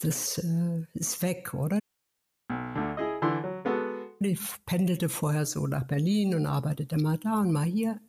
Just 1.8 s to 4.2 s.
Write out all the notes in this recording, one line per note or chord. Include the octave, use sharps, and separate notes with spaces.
B1
D2 D3
E4 G#4 D#5
D3 E3 C6
F#3
G#3 B3 F#4 A4